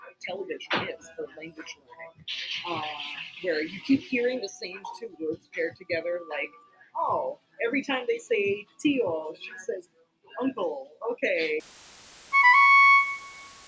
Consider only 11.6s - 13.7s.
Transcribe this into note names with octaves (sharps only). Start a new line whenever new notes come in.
C#6
B5
C#6